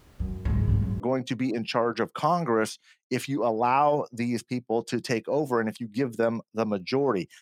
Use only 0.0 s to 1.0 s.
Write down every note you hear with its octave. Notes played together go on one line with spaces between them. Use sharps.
F#2
C#2 G#2
A#1 G2
A#1 F#3